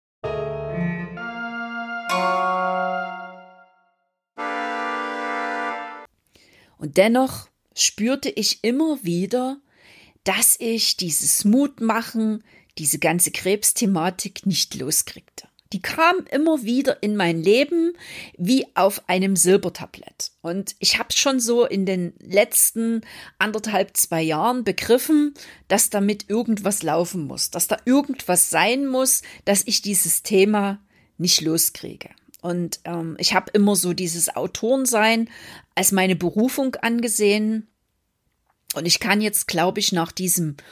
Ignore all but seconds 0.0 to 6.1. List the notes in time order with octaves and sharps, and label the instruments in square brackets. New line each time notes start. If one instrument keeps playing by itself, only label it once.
[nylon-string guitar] D2 G#4 A#4 [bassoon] A3 [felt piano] D#5
[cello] F3
[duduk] A#3 [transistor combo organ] F5
[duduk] F#3 [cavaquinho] F4 C#6
[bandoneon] A#3 D4 G4 A4 B4 F5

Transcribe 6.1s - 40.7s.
Und dennoch spürte ich immer wieder, dass ich dieses Mutmachen, diese ganze Krebsthematik nicht loskriegte. Die kam immer wieder in mein Leben wie auf einem Silbertablett. Und ich habe schon so in den letzten anderthalb, zwei Jahren begriffen, dass damit irgendwas laufen muss, dass da irgendwas sein muss, dass ich dieses Thema nicht loskriege. Und ähm, ich habe immer so dieses Autorensein als meine Berufung angesehen. Und ich kann jetzt, glaube ich, nach diesem